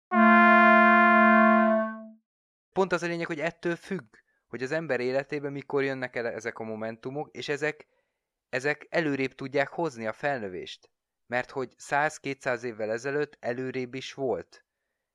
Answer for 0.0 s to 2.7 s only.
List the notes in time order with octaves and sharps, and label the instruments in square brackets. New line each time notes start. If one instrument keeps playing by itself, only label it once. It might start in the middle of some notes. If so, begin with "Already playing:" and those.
[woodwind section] A3 [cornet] F4